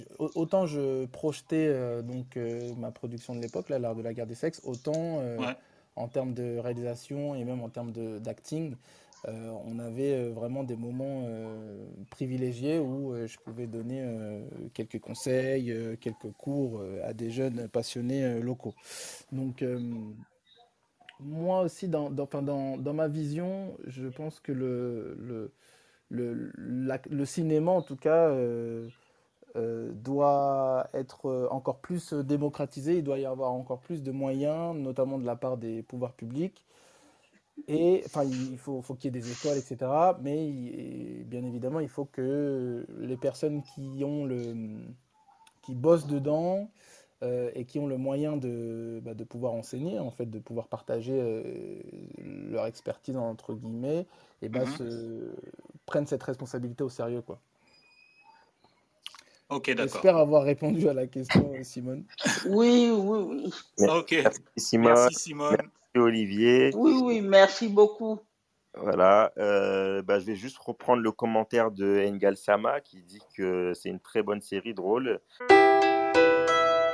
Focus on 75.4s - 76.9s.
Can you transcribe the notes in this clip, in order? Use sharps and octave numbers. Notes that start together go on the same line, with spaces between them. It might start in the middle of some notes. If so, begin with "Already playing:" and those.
Already playing: B3
E4 G4
E4
E4 B4
E5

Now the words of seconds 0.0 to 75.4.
Autant je projetais donc ma production de l'époque, l'art de la guerre des sexes, autant en termes de réalisation et même en termes d'acting. Euh, on avait euh, vraiment des moments euh, privilégiés où je pouvais donner quelques conseils, quelques cours à des jeunes passionnés locaux. Donc, moi aussi, dans, dans, dans, ma vision, je pense que le, le, le, cinéma, en tout cas, euh, doit être euh, encore plus euh, démocratisé, il doit y avoir encore plus de moyens, notamment de la part des pouvoirs publics. Et enfin, il faut, faut qu'il y ait des écoles, etc. Mais bien évidemment, il faut que les personnes qui ont le, qui bossent dedans et qui ont le moyen de, bah, de pouvoir enseigner, en fait, de pouvoir partager leur expertise entre guillemets, et bah, se, prennent cette responsabilité au sérieux, quoi. Ok, d'accord. J'espère avoir répondu à la question, Simone. Oui, oui, oui. Ok. Merci, Simone. Merci, Simone. Merci, Olivier. Oui, oui, merci beaucoup. Voilà, euh, bah, je vais juste reprendre le commentaire de Engal Sama qui dit que c'est une très bonne série drôle